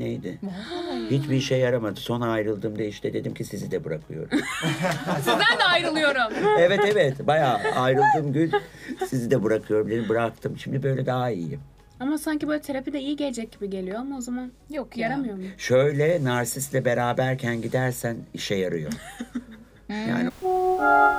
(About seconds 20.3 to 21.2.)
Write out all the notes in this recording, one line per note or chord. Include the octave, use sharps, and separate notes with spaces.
F#4
D4 G#4 F5